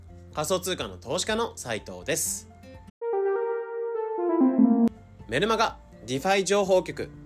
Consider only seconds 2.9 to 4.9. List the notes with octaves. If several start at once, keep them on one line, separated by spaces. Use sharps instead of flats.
A#4
G4
G4
A#4
A4
F4
E4
C4
A3
A#3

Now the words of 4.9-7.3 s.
メルマガ DeFi 情報局